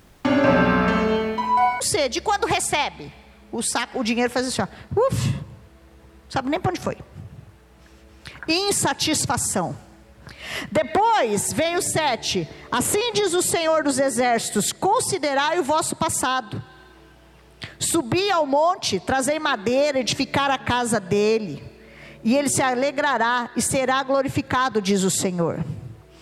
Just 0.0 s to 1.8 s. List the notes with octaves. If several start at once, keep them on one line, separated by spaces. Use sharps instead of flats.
C3 C#4 D4
B1 F2
A3
B5
F#5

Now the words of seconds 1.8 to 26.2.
sede. E quando recebe? O saco, o dinheiro faz assim, ó. Uf, sabe nem para onde foi. Insatisfação. Depois vem o sete. Assim diz o Senhor dos Exércitos: Considerai o vosso passado. Subi ao monte, trazei madeira, edificar a casa dele, e ele se alegrará e será glorificado, diz o Senhor.